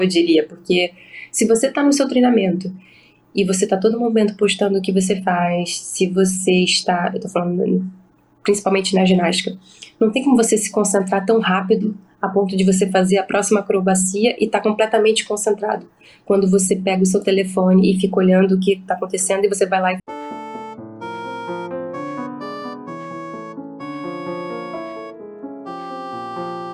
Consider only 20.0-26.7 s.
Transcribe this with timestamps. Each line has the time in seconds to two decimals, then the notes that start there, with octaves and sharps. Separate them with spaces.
20.08 D4 A4
20.31 A3
20.55 A3
20.78 A2
21.01 F3 A#4
21.24 C4
21.48 F3
21.71 C4
21.93 D3 C#5
22.17 B3
22.40 G#3 D5
22.64 B3
22.87 E3 C#5
23.11 E3
23.33 A3
23.57 C#4
23.79 D3 C#5
24.03 F3
24.26 F3
24.50 A#3
24.73 E4
24.96 A4
25.19 G#3
25.43 C#4
25.66 F3 G4
25.90 C4
26.12 A#2
26.36 F3